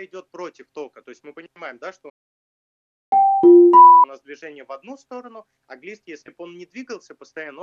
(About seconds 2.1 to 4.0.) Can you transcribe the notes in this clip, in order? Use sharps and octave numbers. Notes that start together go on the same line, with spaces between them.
G5
F4
B5